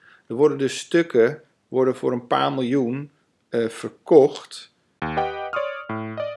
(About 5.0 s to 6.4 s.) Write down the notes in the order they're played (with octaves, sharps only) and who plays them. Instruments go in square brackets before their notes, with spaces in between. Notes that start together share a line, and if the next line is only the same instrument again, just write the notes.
[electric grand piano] D#2
G4 B4 D#5 F#5 G5
C#5 D5 C6 C#6 D#6 F6
A2
D5 D#5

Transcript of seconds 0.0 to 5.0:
Er worden dus stukken worden voor een paar miljoen eh, verkocht,